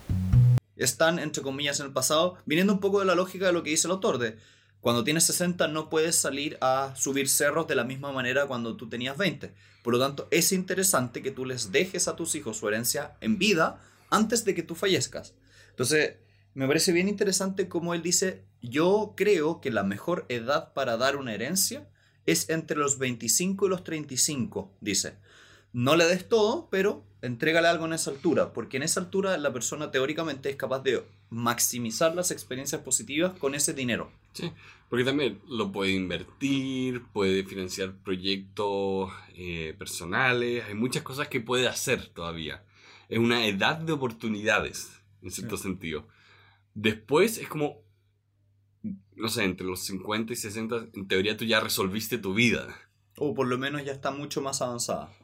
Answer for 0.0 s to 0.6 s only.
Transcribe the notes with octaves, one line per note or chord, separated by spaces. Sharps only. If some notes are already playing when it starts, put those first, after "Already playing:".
F#2
B2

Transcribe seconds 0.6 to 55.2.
están, entre comillas, en el pasado, viniendo un poco de la lógica de lo que dice el autor, de cuando tienes 60 no puedes salir a subir cerros de la misma manera cuando tú tenías 20. Por lo tanto, es interesante que tú les dejes a tus hijos su herencia en vida antes de que tú fallezcas. Entonces, me parece bien interesante como él dice, yo creo que la mejor edad para dar una herencia es entre los 25 y los 35, dice. No le des todo, pero entrégale algo en esa altura, porque en esa altura la persona teóricamente es capaz de maximizar las experiencias positivas con ese dinero. Sí, porque también lo puede invertir, puede financiar proyectos eh, personales, hay muchas cosas que puede hacer todavía. Es una edad de oportunidades, en cierto sentido. Después es como, no sé, entre los 50 y 60, en teoría tú ya resolviste tu vida. O por lo menos ya está mucho más avanzada.